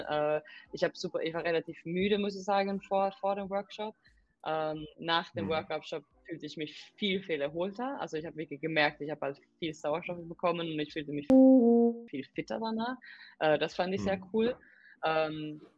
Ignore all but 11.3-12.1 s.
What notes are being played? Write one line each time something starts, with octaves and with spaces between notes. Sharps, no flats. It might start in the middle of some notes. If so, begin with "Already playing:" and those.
Already playing: C4
A#3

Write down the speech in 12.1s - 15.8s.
viel fitter danach. Äh, das fand ich mhm. sehr cool, ähm,